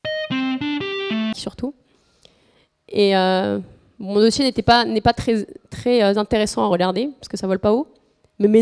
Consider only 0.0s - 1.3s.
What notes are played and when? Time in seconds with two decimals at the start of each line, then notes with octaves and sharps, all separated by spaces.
0.05 D#5
0.31 C4
0.61 D4
0.81 G4
1.11 A3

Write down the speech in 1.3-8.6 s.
surtout. Et euh, mon dossier n'était pas, n'est pas très, très euh, intéressant à regarder, parce que ça vole pas haut. Mais mes